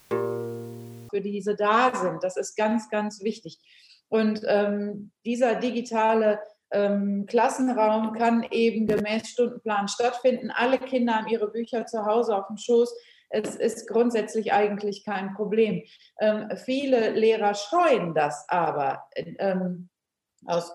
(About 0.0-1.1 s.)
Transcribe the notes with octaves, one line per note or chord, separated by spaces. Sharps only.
A#2 G4